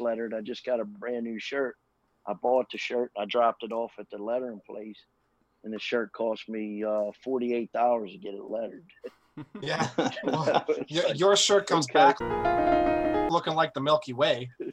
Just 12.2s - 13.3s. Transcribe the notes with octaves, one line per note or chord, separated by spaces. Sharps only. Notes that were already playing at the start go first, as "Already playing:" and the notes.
Already playing: B1 A#2 F3 A#4 B4
G#4
F4
D#4
F4
D#4
D#4
D#4
G#4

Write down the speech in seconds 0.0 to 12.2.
lettered. I just got a brand new shirt. I bought the shirt. I dropped it off at the lettering place, and the shirt cost me uh, forty eight dollars to get it lettered. Yeah. Well, your, your, shirt comes okay. back